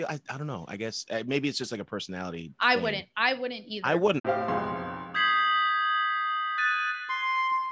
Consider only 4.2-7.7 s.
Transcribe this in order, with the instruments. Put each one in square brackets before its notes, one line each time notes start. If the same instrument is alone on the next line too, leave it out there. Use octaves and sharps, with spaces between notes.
[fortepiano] A2 C4 G4 C5 F5
B1 F2 G#3 C6
[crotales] D#6 G6 G#6 B6 C7 F#7
F#6 A6 D#7
[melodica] C6